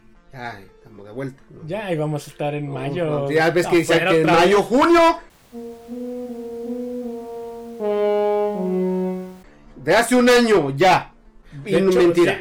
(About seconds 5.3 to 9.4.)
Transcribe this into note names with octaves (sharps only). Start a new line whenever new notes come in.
A#3
B3
A#3
B3
A#3
G#3
F#3